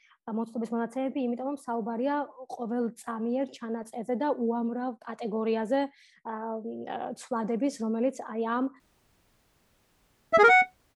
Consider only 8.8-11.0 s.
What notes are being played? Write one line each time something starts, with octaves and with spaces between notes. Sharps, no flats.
E5
G#4
A#4
F#5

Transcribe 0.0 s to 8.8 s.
მოცულობის მონაცემები, იმიტომ რომ საუბარია ყოველ წამიერ ჩანაწერზე და უამრავ კატეგორიაზე ცვლადების, რომელიც აი ამ